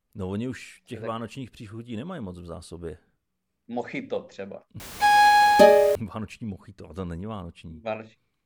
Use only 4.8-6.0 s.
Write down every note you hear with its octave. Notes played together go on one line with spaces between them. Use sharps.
G#5
G#4 D5 D#5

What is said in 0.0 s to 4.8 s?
No oni už těch tak... vánočních příchutí nemají moc v zásobě. Mochito třeba.